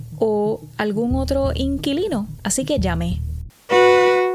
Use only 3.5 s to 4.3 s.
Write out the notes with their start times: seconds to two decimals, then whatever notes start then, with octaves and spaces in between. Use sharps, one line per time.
3.70 F#4 B4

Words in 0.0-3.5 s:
o algún otro inquilino, así que llamé.